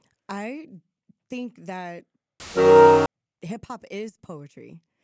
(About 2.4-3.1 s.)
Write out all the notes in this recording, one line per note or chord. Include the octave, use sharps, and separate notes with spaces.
F#2 D#3 F#3 A#4